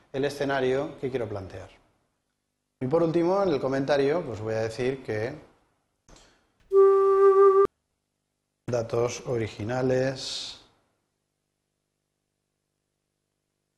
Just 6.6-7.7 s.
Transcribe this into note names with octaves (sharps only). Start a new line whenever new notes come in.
G4